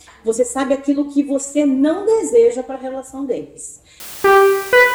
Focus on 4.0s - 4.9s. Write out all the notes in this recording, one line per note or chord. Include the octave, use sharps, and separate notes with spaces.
G4
B4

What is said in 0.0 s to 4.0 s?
Você sabe aquilo que você não deseja para a relação deles.